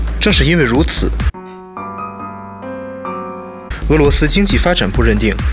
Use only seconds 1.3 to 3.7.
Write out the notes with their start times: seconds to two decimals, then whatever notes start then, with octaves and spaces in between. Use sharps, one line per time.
1.34 F#3
1.77 G2 D6
1.98 D#6
2.19 G2 D#6
2.62 C4
3.05 F#3 D6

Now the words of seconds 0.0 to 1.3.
正是因为如此，